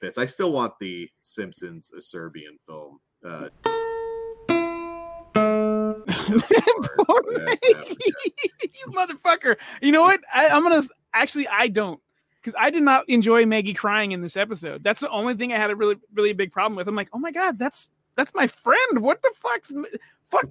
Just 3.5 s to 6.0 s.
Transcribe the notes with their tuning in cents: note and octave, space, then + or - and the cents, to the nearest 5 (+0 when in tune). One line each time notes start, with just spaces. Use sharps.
A#4 -45
E4 +40
A3 -40